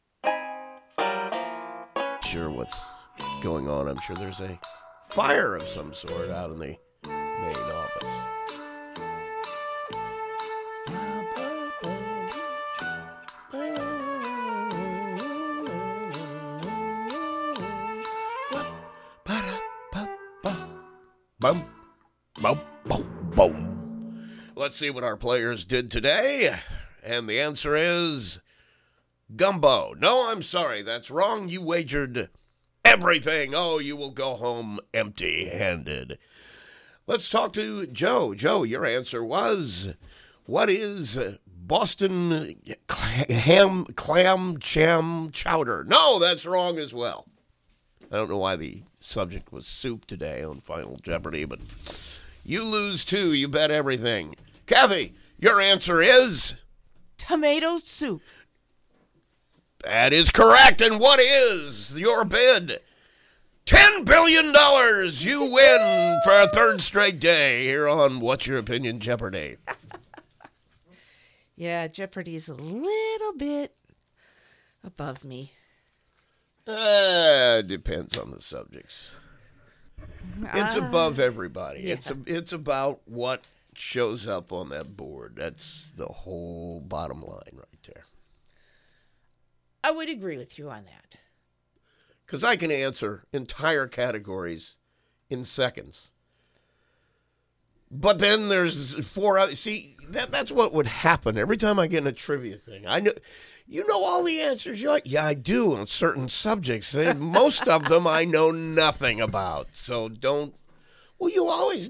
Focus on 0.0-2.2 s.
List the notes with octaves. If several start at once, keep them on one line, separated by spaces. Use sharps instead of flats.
C4 D#4 G#5 B5
F#3 G3 F4 A#4 D5
E3 F3 A#3
C#4 B4 C#5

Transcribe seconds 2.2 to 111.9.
sure what's going on. I'm sure there's a fire of some sort out in the main office. Boom, boom, boom, boom. Let's see what our players did today. And the answer is gumbo. No, I'm sorry, that's wrong. You wagered everything. Oh, you will go home empty handed. Let's talk to Joe. Joe, your answer was what is Boston ham clam cham chowder? No, that's wrong as well. I don't know why the subject was soup today on Final Jeopardy, but you lose too. You bet everything. Kathy, your answer is Tomato soup. that is correct. And what is your bid? Ten billion dollars. You win for a third straight day here on What's Your Opinion Jeopardy. Yeah, Jeopardy's a little bit above me. Uh, depends on the subjects. It's Ah, above everybody. yeah. It's a, it's about what shows up on that board. That's the whole bottom line right there. I would agree with you on that. Because I can answer entire categories in seconds. But then there's four other. See, that that's what would happen every time I get in a trivia thing. I know, you know all the answers. You're like, yeah, I do on certain subjects. Most of them I know nothing about. So don't. Well, you always